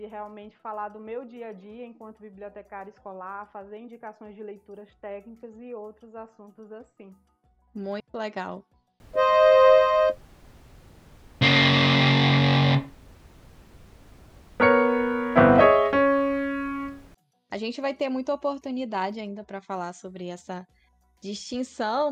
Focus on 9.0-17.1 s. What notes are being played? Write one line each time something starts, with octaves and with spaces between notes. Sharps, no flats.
C5 D#5
C#3 A#3
B3 A#4 C#5 C#7
G1 B3 C4 E4
G#4 C#5 D#5 E5
C#4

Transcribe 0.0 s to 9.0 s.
realmente falar do meu dia a dia enquanto bibliotecária escolar, fazer indicações de leituras técnicas e outros assuntos assim. Muito legal.